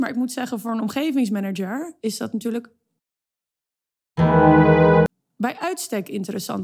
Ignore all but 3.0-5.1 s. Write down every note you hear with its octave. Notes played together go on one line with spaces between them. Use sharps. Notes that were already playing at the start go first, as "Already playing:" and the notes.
D#2 D#3 E3 G#3 B4